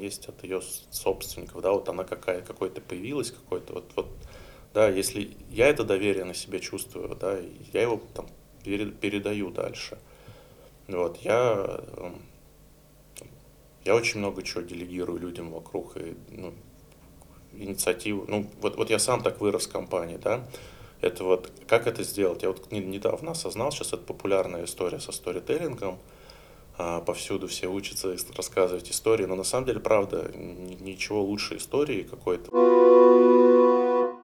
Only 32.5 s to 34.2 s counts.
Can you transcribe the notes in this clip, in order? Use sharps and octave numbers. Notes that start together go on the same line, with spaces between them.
B3 F4 F#4 B4